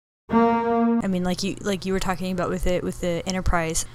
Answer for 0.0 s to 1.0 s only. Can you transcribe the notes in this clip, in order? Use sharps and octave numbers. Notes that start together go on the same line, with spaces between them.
A#3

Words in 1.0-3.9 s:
I mean, like you like you were talking about with it with the Enterprise.